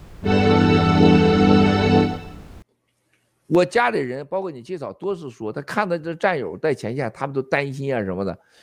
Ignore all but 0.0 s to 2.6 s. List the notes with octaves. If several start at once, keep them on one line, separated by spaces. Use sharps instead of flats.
E2 G2 A4 F#5 E6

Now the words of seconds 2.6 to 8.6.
我家里人，包括你介绍，多次说他看到这战友在前线，他们都担心啊什么的。